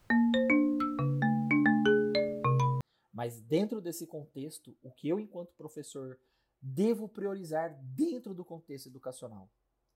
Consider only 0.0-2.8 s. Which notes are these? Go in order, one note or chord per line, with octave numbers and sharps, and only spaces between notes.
A#3
C5
D4
E6
C#3
A3
D4
A3
G#4
D5
C3
B5